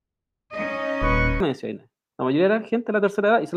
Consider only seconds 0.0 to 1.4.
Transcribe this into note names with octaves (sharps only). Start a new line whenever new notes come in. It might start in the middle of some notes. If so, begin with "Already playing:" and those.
C#4 D#4 D#5
D#1 B4 C#6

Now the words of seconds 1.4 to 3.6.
me decía Inés. La mayoría eran gente de la tercera edad y se